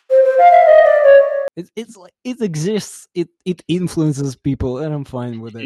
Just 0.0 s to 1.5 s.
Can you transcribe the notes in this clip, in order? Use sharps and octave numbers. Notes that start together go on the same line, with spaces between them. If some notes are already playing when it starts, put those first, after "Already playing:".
C5
C5
F5
E5
D#5
D5
C#5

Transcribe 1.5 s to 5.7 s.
It, it's like, it exists, it, it influences people, and I'm fine with it.